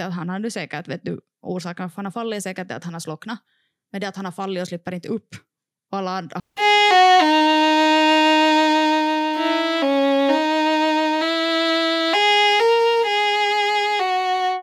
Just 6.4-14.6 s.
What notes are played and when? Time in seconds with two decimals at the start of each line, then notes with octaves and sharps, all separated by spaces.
6.59 G#4
6.90 F#4
7.21 D#4
9.37 E4
9.82 C#4
10.29 D#4
11.21 E4
12.13 G#4
12.59 A#4
13.07 G#4
13.99 F#4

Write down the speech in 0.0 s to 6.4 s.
att han hade säkert, vet du, orsaken för han har fallit är säkert att han har slocknat. Men det att han har fallit och slipper inte upp. Och alla andra,